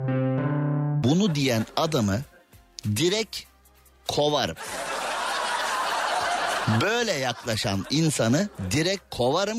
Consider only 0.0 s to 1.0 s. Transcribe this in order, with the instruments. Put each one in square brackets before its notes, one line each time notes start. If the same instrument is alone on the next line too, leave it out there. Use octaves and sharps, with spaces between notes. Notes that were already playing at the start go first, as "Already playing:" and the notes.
Already playing: [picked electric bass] C3
C4
D3